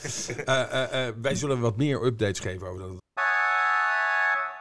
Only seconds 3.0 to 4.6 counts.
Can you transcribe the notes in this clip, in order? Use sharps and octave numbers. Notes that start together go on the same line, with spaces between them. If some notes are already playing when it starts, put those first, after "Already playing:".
C#5 E5 F#5 G#5 A5 D#6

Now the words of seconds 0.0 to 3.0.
eh, eh, wij zullen wat meer updates geven over dat.